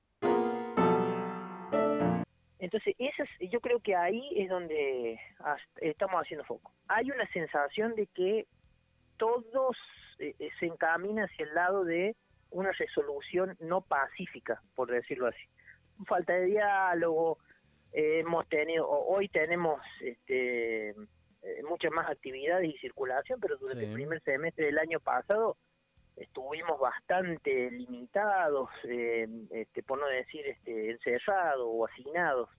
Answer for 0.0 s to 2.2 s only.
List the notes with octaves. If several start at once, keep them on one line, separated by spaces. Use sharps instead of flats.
A#3 B3 F4 G#4
B1 B2 F3 G3 A4 A5
A3 D4 E5
F2 A#2 D3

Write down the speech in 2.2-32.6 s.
Entonces, esa yo creo que ahí es donde estamos haciendo foco. Hay una sensación de que todos eh, eh, se encamina hacia el lado de una resolución no pacífica, por decirlo así. Falta de diálogo, hemos tenido, hoy tenemos este, eh, muchas más actividades y circulación, pero durante el primer semestre del año pasado estuvimos bastante limitados, eh, este, por no decir este, encerrados o asignados.